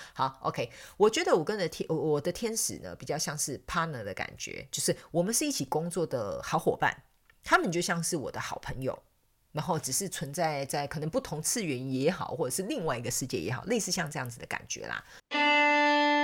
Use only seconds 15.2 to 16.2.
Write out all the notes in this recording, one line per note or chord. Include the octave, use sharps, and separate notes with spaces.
D4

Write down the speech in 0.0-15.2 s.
好，OK，我觉得我跟的天，我的天使呢，比较像是 partner 的感觉，就是我们是一起工作的好伙伴，他们就像是我的好朋友。然后只是存在在可能不同次元也好，或者是另外一个世界也好，类似像这样子的感觉啦。